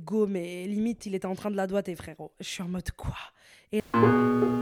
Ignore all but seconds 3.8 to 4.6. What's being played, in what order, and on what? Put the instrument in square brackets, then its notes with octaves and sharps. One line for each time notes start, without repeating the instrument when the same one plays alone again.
[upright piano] A#2
[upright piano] B2 [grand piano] G#4
[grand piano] G#4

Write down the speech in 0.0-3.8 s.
gomme et limite il était en train de la doigter, frérot. Je suis en mode quoi? Et